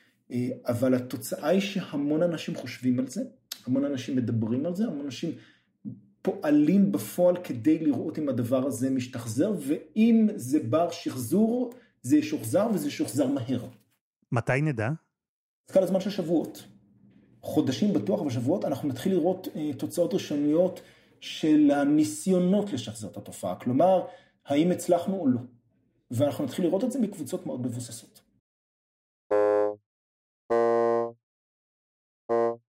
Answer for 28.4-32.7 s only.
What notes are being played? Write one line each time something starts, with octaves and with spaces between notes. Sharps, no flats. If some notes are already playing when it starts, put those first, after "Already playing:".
G#2
A#2
A#2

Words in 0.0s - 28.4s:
אה, אבל התוצאה היא שהמון אנשים חושבים על זה, המון אנשים מדברים על זה, המון אנשים פועלים בפועל כדי לראות אם הדבר הזה משתחזר, ואם זה בר שחזור, זה ישוחזר וזה ישוחזר מהר. מתי נדע? סקאלה הזמן של שבועות. חודשים בטוח בשבועות, אנחנו נתחיל לראות אה, תוצאות ראשוניות של הניסיונות לשחזר את התופעה. כלומר, האם הצלחנו או לא. ואנחנו נתחיל לראות את זה מקבוצות מאוד מבוססות.